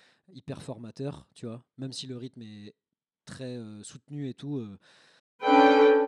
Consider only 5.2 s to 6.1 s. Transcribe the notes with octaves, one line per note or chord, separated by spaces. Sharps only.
C#4 D4 A4 B4 G5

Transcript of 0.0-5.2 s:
hyper formateur, tu vois. Même si le rythme est très euh, soutenu et tout, euh,